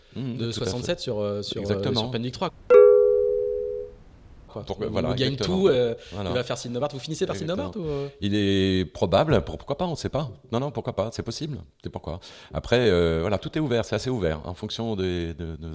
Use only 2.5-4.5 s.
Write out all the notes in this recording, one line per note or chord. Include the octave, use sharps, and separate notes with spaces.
G#4 B4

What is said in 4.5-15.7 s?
Quoi. Pourquoi, voilà, on gagne tout, il va faire Sydney Vous finissez par Sydney Il est probable, pourquoi pas, on sait pas. Non, non, pourquoi pas, c'est possible. C'est pourquoi. Après, euh, voilà, tout est ouvert, c'est assez ouvert, en fonction de, de,